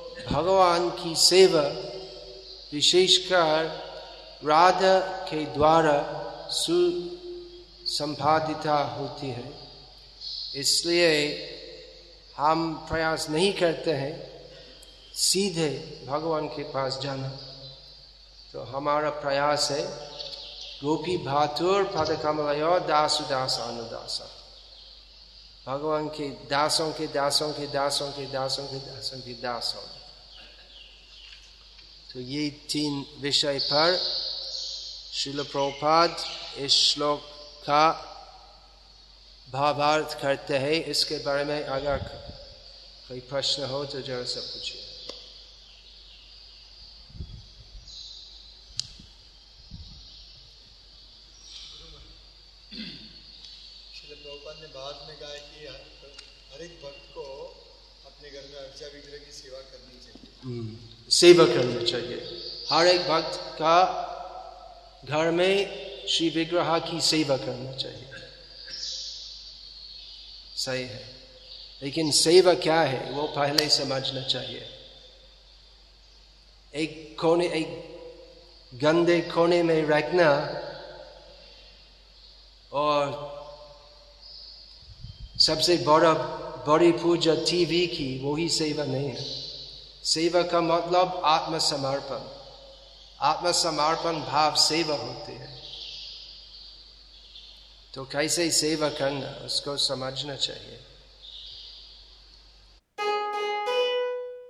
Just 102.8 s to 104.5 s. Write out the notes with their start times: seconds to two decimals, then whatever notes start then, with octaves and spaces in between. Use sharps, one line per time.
102.99 G#4
103.33 G#4
103.67 B4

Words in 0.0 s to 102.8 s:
भगवान की सेवा विशेषकर राधा के द्वारा सुसंपादिता होती है। इसलिए हम प्रयास नहीं करते हैं, सीधे भगवान के पास जाना। तो हमारा प्रयास है, गोपी भातुर पद कमलय दास उदास अनुदास भगवान के दासों के दासों के दासों के दासों के दासों के दासों। तो ये तीन विषय पर शिल प्रभुपाद इस श्लोक का भावार्थ करते हैं। इसके बारे में अगर कोई प्रश्न हो तो जरा सब पूछिए। ने बाद में कहा कि हर एक भक्त को अपने घर में अर्चा विग्रह की सेवा करनी चाहिए। हम्म, सेवा करनी चाहिए। हर एक भक्त का घर में श्री विग्रह की सेवा करना चाहिए। सही है। लेकिन सेवा क्या है, वो पहले समझना चाहिए। एक कोने, एक गंदे कोने में रखना और सबसे बड़ा, बड़ी पूजा टीवी की, वही सेवा नहीं है। सेवा का मतलब आत्मसमर्पण। आत्मसमर्पण भाव सेवा होती है। तो कैसे सेवा करना, उसको समझना चाहिए।